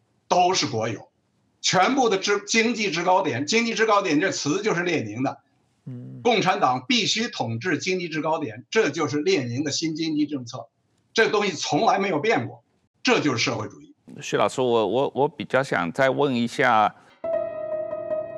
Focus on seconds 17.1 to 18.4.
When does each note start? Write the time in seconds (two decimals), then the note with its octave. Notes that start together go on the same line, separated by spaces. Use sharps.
17.24 E5
17.33 D#5
17.72 D#5
17.91 D#5
18.10 D#5